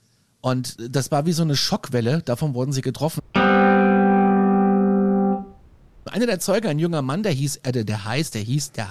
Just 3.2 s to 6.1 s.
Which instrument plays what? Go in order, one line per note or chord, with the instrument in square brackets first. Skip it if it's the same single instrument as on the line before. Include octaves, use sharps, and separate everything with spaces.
[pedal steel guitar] G3 B3 C4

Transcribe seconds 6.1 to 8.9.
Einer der Zeuge, ein junger Mann, der hieß, äh, der, der heißt, der hieß, der